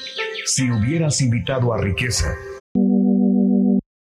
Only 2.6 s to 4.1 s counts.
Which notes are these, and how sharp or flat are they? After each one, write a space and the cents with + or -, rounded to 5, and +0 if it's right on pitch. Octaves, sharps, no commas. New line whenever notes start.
G3 +0 B3 -25